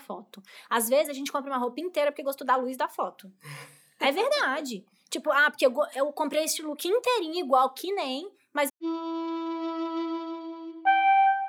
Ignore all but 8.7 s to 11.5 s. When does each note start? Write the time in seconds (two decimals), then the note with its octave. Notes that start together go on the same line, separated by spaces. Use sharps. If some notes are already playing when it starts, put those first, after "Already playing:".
8.81 E4
10.86 G5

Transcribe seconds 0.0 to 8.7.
foto? Às vezes a gente compra uma roupa inteira porque gostou da luz da foto. É verdade. tipo, ah, porque eu, eu comprei esse look inteirinho, igual que nem, mas